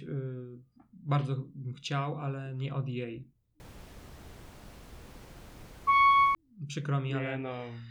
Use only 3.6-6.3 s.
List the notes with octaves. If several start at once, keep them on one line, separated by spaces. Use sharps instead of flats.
C#6